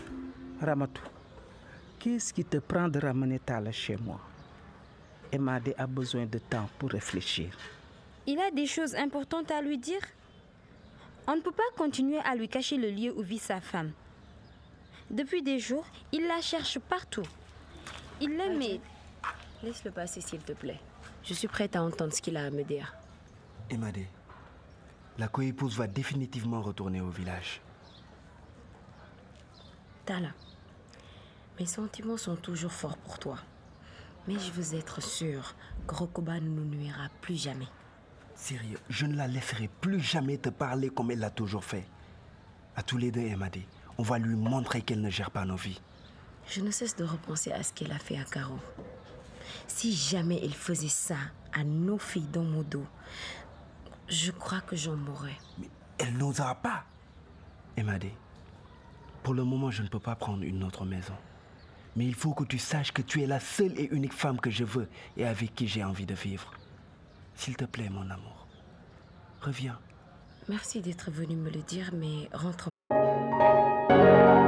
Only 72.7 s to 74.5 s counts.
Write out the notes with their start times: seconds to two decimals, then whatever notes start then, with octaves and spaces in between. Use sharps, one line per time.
72.90 C#3 A#3 D#5 G#5
73.32 A#5
73.40 D#5 G#5
73.89 F#2 C#3 A#3 C#5 F#5
74.02 A#4 D#5
74.14 D#5 G#5
74.27 F#5 A#5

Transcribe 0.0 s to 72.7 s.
Ramatou, qu'est-ce qui te prend de ramener Tala chez moi? Emadé a besoin de temps pour réfléchir. Il a des choses importantes à lui dire? On ne peut pas continuer à lui cacher le lieu où vit sa femme. Depuis des jours, il la cherche partout. Il l'aime et... Laisse-le passer, s'il te plaît. Je suis prête à entendre ce qu'il a à me dire. Emadé, la coépouse va définitivement retourner au village. Tala, mes sentiments sont toujours forts pour toi. Mais je veux être sûre que Rokoba ne nous nuira plus jamais. Sérieux, je ne la laisserai plus jamais te parler comme elle l'a toujours fait. À tous les deux, Emadé, on va lui montrer qu'elle ne gère pas nos vies. Je ne cesse de repenser à ce qu'elle a fait à Caro. Si jamais elle faisait ça à nos filles dans mon dos, je crois que j'en mourrais. Mais elle n'osera pas. Emadé, pour le moment, je ne peux pas prendre une autre maison. Mais il faut que tu saches que tu es la seule et unique femme que je veux et avec qui j'ai envie de vivre. S'il te plaît, mon amour, reviens. Merci d'être venu me le dire, mais rentre